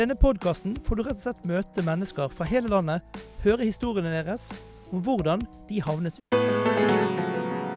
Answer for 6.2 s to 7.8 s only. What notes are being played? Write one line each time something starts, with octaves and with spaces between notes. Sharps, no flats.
A2 B3 B4
G#3
A3 B3 A4
G#3 G#4
A2
F#3 F#4
C#3
F3
B3
C#3